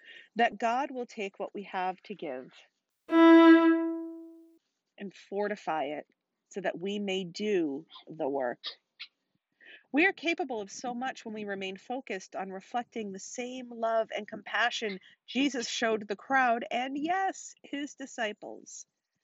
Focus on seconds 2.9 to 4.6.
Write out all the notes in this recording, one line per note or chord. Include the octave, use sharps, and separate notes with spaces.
E4